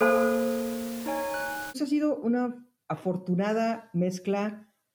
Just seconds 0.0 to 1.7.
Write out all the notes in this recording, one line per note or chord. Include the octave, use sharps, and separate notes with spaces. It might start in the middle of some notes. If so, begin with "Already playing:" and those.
A#3 A4 C5 A5
D#4 C#5 G#5
F#6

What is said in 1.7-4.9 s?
Entonces ha sido una afortunada mezcla